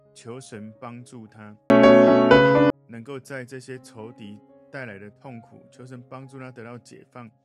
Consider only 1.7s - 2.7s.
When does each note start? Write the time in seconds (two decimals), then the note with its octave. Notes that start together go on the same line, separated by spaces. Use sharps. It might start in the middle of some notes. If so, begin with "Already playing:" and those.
Already playing: B2 A3 C#4 C#5
1.83 B2 C#5
2.07 A3 C#4
2.31 C#3 B4
2.55 D4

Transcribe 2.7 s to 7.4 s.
能够在这些仇敌带来的痛苦，求神帮助他得到解放。